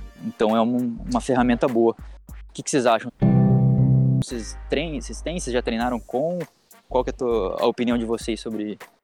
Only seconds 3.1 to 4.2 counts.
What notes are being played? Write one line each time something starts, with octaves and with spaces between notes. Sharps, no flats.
C3 E3 G3
C3
C3